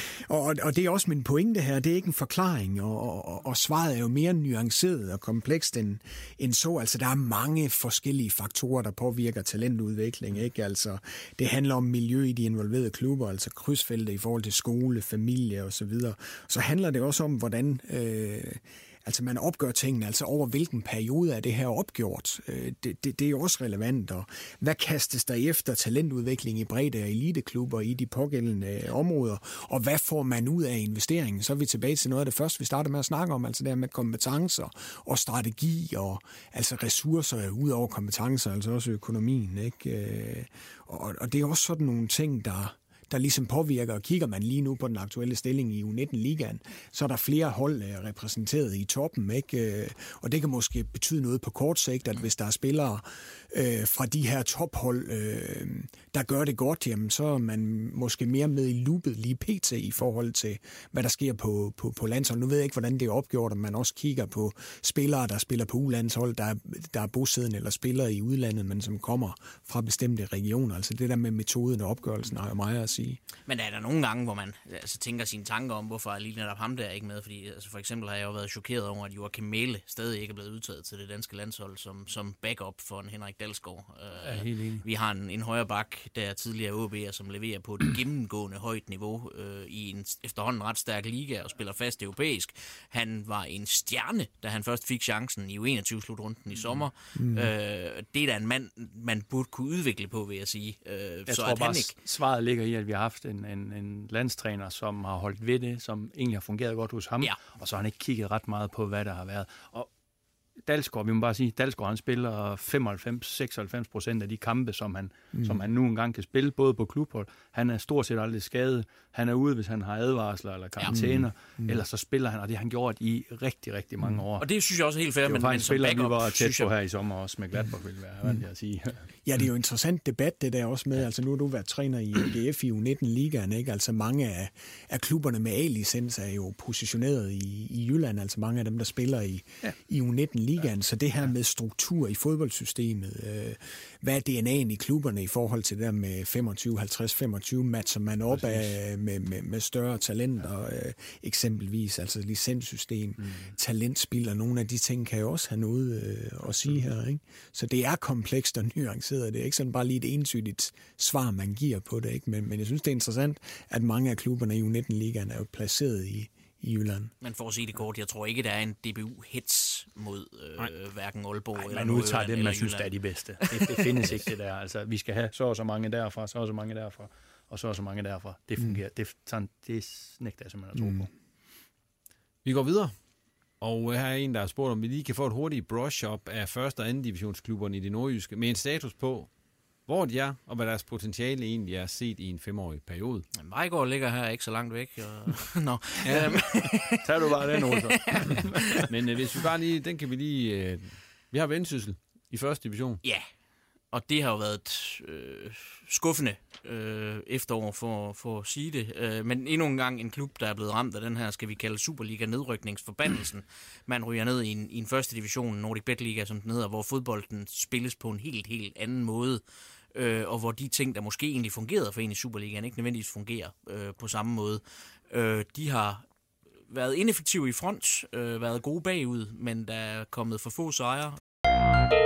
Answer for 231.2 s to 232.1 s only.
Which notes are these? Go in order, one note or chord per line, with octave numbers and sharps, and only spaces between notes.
B1 F5
F6
A4 A#4 D#5